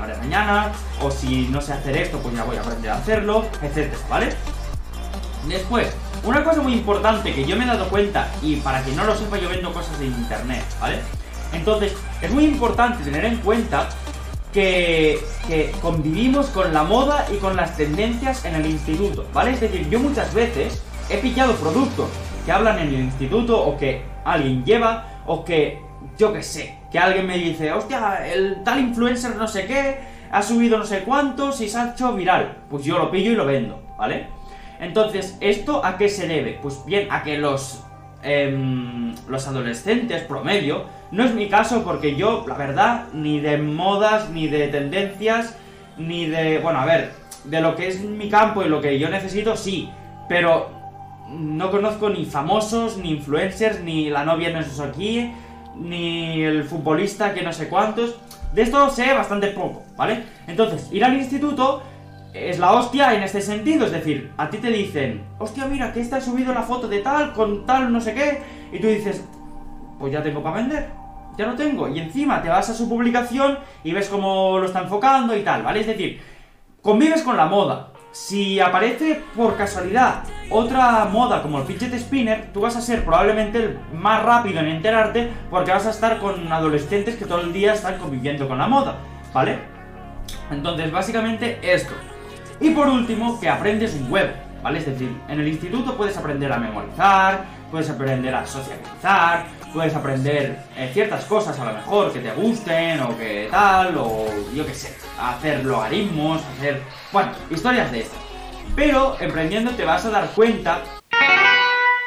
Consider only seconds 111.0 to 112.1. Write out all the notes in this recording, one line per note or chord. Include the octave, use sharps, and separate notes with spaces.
A#4
C#4
F#4
G4
B4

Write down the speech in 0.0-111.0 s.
haré mañana, o si no sé hacer esto, pues ya voy a aprender a hacerlo, etcétera, ¿vale? Después, una cosa muy importante que yo me he dado cuenta, y para quien no lo sepa, yo vendo cosas en internet, ¿vale? Entonces, es muy importante tener en cuenta que, convivimos con la moda y con las tendencias en el instituto, ¿vale? Es decir, yo muchas veces he pillado productos que hablan en el instituto o que alguien lleva o que yo qué sé, que alguien me dice, hostia, el tal influencer no sé qué, ha subido no sé cuántos y se ha hecho viral. Pues yo lo pillo y lo vendo, ¿vale? Entonces, ¿esto a qué se debe? Pues bien, a que los em, los adolescentes promedio, no es mi caso porque yo, la verdad, ni de modas, ni de tendencias, ni de, bueno, a ver, de lo que es mi campo y lo que yo necesito, sí, pero no conozco ni famosos, ni influencers, ni la novia no es aquí, ni el futbolista que no sé cuántos. De esto sé bastante poco, ¿vale? Entonces, ir al instituto es la hostia en este sentido, es decir, a ti te dicen, hostia, mira, que ha subido la foto de tal, con tal, no sé qué, y tú dices, pues ya tengo para vender, ya lo tengo, y encima te vas a su publicación y ves cómo lo está enfocando y tal, ¿vale? Es decir, convives con la moda. Si aparece por casualidad otra moda como el fidget spinner, tú vas a ser probablemente el más rápido en enterarte porque vas a estar con adolescentes que todo el día están conviviendo con la moda, ¿vale? Entonces, básicamente esto. Y por último, que aprendes un web, ¿vale? Es decir, en el instituto puedes aprender a memorizar, puedes aprender a socializar, puedes aprender eh, ciertas cosas a lo mejor que te gusten o que tal, o yo qué sé, hacer logaritmos, hacer, bueno, historias de estas. Pero emprendiendo te vas a dar cuenta